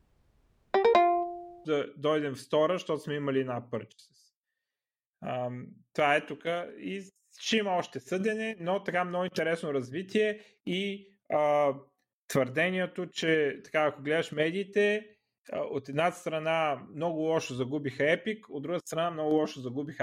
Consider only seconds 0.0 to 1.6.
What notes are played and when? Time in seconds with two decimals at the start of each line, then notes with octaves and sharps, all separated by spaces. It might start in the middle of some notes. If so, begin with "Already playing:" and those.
0.74 G4
0.85 A#4
0.95 F4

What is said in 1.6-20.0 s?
да дойдем в стора, защото сме имали една purchases. А, това е тук и ще има още съдене, но така много интересно развитие и а, твърдението, че така ако гледаш медиите, от една страна много лошо загубиха Epic, от друга страна много лошо загубиха